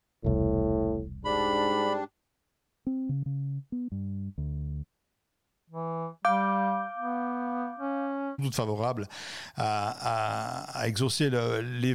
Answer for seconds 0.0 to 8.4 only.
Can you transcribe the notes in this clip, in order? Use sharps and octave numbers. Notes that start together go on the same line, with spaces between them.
E1 C2 A2
G#2 G3 D4 B5
C4
C#3
C#3
B3
G2
D2
E3
G3 F5 D6 G6
B3
C#4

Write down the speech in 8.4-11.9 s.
doute favorable à, à, à exaucer le, les